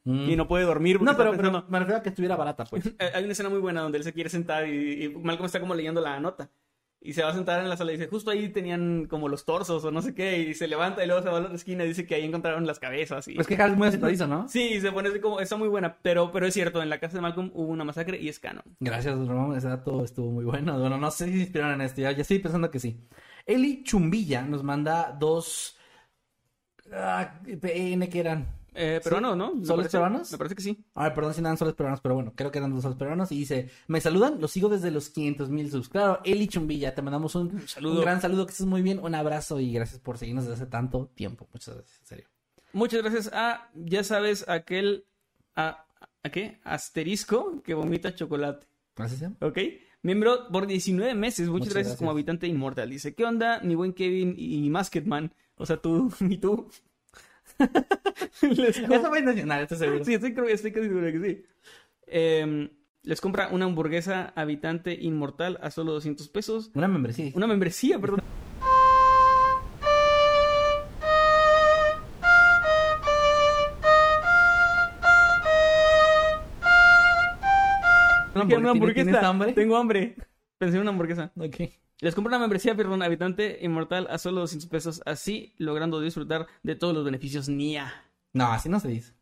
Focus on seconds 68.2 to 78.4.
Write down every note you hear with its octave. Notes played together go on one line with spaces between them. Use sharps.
C5
D5
D#5
F5
D#5
D5
D#5
F5
F5
D#5
F5
G5
F5